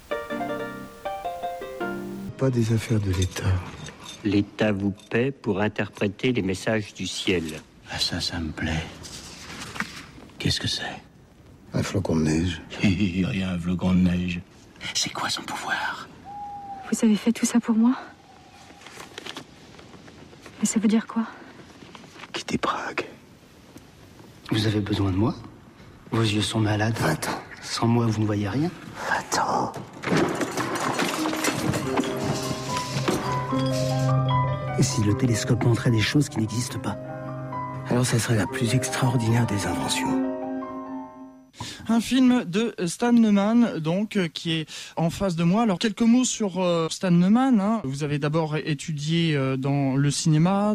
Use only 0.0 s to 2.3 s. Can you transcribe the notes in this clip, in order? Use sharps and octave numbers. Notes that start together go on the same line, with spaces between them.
A#4 D5
C2 C3 G3 A#3 D4 A#4 D5
C5 F5
A#4 D5
A#4 D5
D5 G5
C5 F5
C5 F5
G4 C5
C3 G3 A#3 D4 F4 A#4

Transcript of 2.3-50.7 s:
pas des affaires de l'État. L'État vous paie pour interpréter les messages du ciel. Ah ça, ça me plaît. Qu'est-ce que c'est? Un flocon de neige. Rien, un flocon de neige. C'est quoi son pouvoir? Vous avez fait tout ça pour moi? Ça veut dire quoi Quitter Prague. Vous avez besoin de moi Vos yeux sont malades. Attends. Sans moi, vous ne voyez rien Attends. Et si le télescope montrait des choses qui n'existent pas? Alors ça serait la plus extraordinaire des inventions. Un film de Stan Neumann, donc, euh, qui est en face de moi. Alors, quelques mots sur euh, Stan Neumann. Hein. Vous avez d'abord étudié euh, dans le cinéma